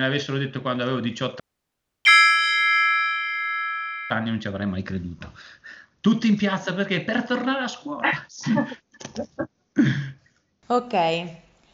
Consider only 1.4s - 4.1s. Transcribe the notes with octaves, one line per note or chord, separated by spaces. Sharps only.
E6 G#6 C7 D7 G7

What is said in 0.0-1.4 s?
l'avessero detto quando avevo 18